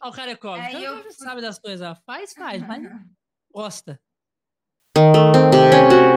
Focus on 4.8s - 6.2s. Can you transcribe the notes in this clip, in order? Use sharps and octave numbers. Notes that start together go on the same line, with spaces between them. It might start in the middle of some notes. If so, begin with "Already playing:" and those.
D#3
A3
C4
C3
C#4
F#4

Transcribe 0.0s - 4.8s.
Olha o Carecov. Aí então, eu... sabe das coisas. Faz, faz, mas gosta.